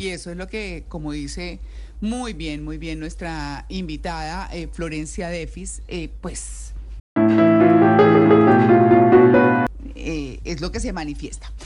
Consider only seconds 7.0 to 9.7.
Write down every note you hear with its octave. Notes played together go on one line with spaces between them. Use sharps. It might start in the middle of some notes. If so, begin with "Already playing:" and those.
A2 E4
E3 E4
E3 F4
A2 G4
G#4
E3
G#4
A2
G#4
B2 G4
B2 F4
B2 F4
B2 F#4
B2 B4